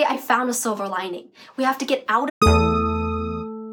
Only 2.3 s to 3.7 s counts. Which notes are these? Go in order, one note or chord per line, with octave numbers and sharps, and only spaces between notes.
E2 A3 A4 D#6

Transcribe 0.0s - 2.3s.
I found a silver lining. We have to get out